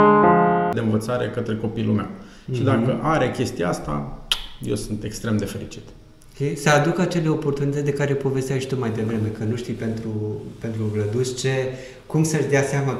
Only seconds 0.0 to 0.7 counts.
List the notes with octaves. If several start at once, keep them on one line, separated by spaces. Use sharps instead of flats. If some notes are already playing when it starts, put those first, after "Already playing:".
Already playing: D3 G#3
F3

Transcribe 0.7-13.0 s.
de învățare către copilul meu. Mm-hmm. Și dacă are chestia asta, eu sunt extrem de fericit. Okay? Să aducă acele oportunități de care povesteai și tu mai devreme, că nu știi pentru, pentru vlăduș ce, cum să-și dea seama